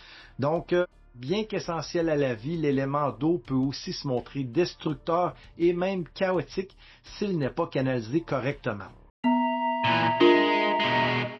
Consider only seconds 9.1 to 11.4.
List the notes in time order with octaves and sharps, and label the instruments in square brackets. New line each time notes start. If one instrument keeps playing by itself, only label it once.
[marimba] B3 [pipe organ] E5 A#5
[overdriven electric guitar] A#2 E3
[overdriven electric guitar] G#3 [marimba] D4 F4 A#4
[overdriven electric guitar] B2 G#3